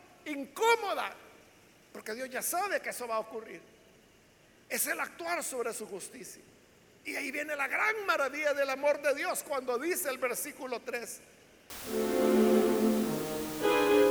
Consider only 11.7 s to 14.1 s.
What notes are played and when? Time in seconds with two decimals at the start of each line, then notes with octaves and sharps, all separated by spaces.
11.87 A3 C4 D4 F4 F#4
13.05 D#3
13.61 D4 E4 G#4 B4 C5 G#5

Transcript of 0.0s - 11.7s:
incómoda, porque Dios ya sabe que eso va a ocurrir es el actuar sobre su justicia. Y ahí viene la gran maravilla del amor de Dios cuando dice el versículo 3,